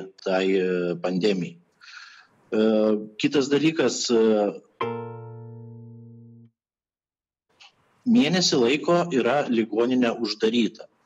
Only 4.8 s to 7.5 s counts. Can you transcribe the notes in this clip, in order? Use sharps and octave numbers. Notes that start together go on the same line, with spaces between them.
A#2 A4 A#4 C6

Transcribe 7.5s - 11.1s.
mėnesį laiko yra ligoninė uždaryta.